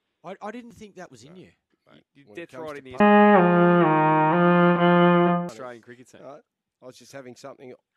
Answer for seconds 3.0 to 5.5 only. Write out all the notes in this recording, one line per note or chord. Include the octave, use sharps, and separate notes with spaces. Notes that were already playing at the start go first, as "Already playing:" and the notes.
Already playing: G#3
F3
D#3
F3
F3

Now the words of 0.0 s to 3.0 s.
I, I didn't think that was in you. you. You're death right in the punters.